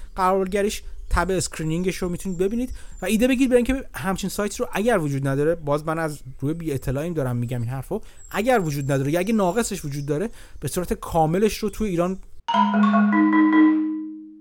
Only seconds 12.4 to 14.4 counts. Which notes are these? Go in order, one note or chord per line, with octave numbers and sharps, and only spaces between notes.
A#5
G#3 B5
G#3
C#6
G#3
D#4
D#4
D#4